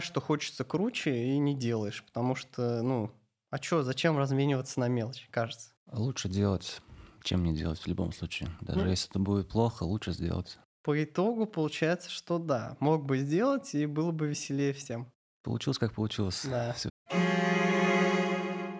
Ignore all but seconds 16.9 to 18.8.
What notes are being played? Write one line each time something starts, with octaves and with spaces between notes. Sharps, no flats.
F3 G3 F4 F#4 G#4 C#5